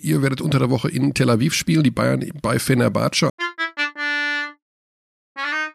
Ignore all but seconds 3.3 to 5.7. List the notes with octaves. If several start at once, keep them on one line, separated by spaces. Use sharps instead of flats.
F4
E4
D4
D4
C#4
D4
D#4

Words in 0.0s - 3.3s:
Ihr werdet unter der Woche in Tel Aviv spielen, die Bayern bei Fenerbahce.